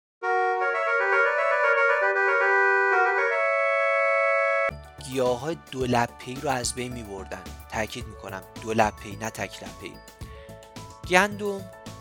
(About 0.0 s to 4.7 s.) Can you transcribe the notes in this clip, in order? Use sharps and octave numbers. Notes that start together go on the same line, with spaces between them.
F#4 A#4
A#4 C#5
C#5 E5
A#4 C#5
G4 B4
A#4 C#5
B4 D5
C#5 E5
B4 D5
A#4 C#5
A#4 C#5
B4 D5
G4 B4
G4 B4
A#4 C#5
G4 B4
F#4 A#4
G4 B4
A#4 C#5
C#5 E5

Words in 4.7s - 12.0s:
گیاه های دو رو از بین می بردن تاکید می‌کنم دو نه تک گندم